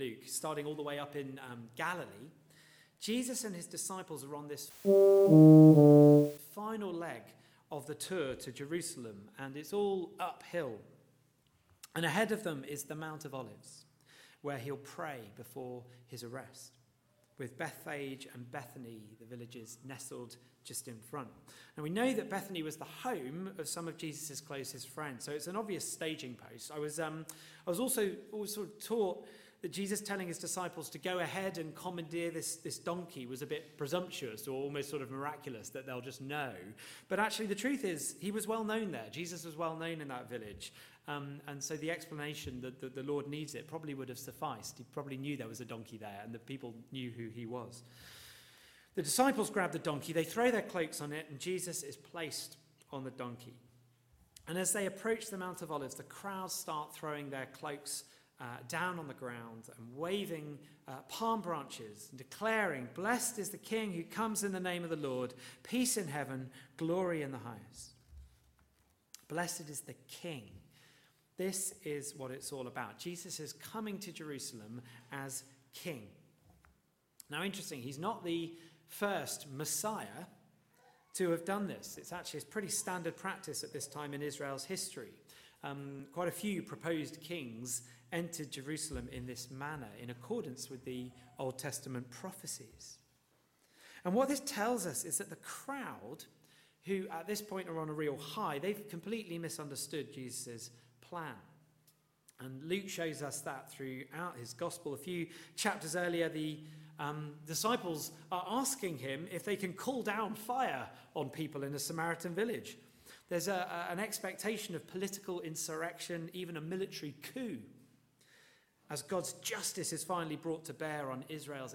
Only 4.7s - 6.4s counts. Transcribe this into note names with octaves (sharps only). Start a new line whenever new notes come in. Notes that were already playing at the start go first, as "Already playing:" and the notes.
G3
D#3
D3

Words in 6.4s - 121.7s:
final leg of the tour to Jerusalem, and it's all uphill. And ahead of them is the Mount of Olives, where he'll pray before his arrest with Bethphage and Bethany, the villages nestled just in front. And we know that Bethany was the home of some of Jesus' closest friends, so it's an obvious staging post. I was, um, I was also, also taught that Jesus telling his disciples to go ahead and commandeer this, this donkey was a bit presumptuous or almost sort of miraculous that they'll just know. But actually, the truth is, he was well known there. Jesus was well known in that village. Um, and so the explanation that, that the Lord needs it probably would have sufficed. He probably knew there was a donkey there and the people knew who he was. The disciples grab the donkey, they throw their cloaks on it, and Jesus is placed on the donkey. And as they approach the Mount of Olives, the crowds start throwing their cloaks uh, down on the ground and waving uh, palm branches and declaring, Blessed is the King who comes in the name of the Lord, peace in heaven, glory in the highest. Blessed is the King. This is what it's all about. Jesus is coming to Jerusalem as King. Now, interesting, he's not the first Messiah to have done this. It's actually a pretty standard practice at this time in Israel's history. Um, quite a few proposed kings entered Jerusalem in this manner, in accordance with the Old Testament prophecies. And what this tells us is that the crowd, who at this point are on a real high, they've completely misunderstood Jesus' plan. And Luke shows us that throughout his gospel. A few chapters earlier, the um, disciples are asking him if they can call down fire on people in a Samaritan village. There's a, a, an expectation of political insurrection, even a military coup as God's justice is finally brought to bear on Israel's